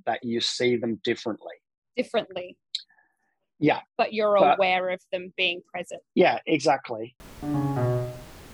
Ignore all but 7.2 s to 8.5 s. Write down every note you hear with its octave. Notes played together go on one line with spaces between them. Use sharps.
D3
C#3
B2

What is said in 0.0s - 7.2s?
that you see them differently. Differently. Yeah. But you're but, aware of them being present. Yeah, exactly.